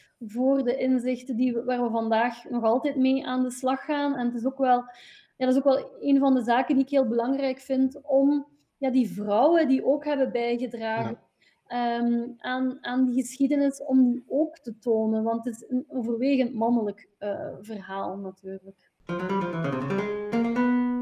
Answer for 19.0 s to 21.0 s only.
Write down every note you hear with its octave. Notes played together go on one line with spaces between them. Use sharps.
F3
F#3
G3
F3
E3
C#3
C3
C#3
G3
G#3
A#3
A#3
B3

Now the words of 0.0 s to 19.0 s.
voor de inzichten die we, waar we vandaag nog altijd mee aan de slag gaan. En het is ook wel, ja, dat is ook wel een van de zaken die ik heel belangrijk vind om ja, die vrouwen die ook hebben bijgedragen. Ja um, aan, aan die geschiedenis om die ook te tonen. Want het is een overwegend mannelijk uh, verhaal natuurlijk.